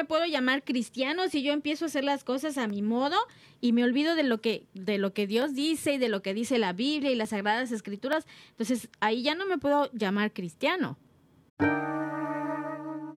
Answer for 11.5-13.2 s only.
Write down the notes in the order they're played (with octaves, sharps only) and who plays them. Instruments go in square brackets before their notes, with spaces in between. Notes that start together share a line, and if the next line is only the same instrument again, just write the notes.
[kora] D3 A#4 G5 [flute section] D4 D#4